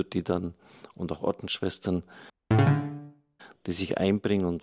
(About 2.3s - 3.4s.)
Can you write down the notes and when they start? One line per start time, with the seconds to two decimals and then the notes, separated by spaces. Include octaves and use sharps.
2.51 A2
2.59 C#3
2.67 D3